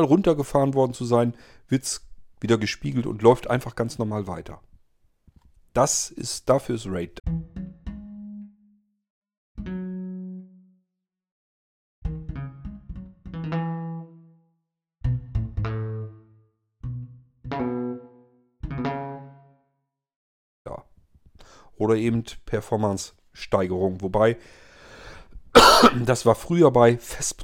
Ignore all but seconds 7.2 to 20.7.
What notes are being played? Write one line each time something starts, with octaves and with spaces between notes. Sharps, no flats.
E3
F#3
G#3
G#3
F#3
D#3
D#3
C#3
G#3
E3
F#3
F#3
E3
D#3
E3
B2
A2
G#2
A2
B2
B2
C#3
B2
D#3
C#3
B2
C#3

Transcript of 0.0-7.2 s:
runtergefahren worden zu sein, wird wieder gespiegelt und läuft einfach ganz normal weiter. Das ist, dafür ist RAID